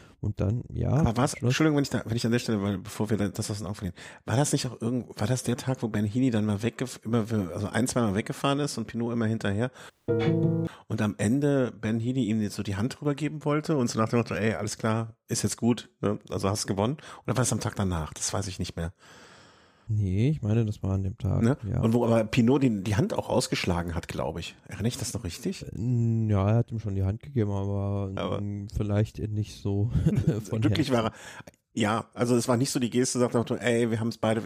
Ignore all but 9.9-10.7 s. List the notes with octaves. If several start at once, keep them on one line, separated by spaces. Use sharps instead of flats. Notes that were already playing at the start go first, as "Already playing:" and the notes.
A2 A#4
E3
E3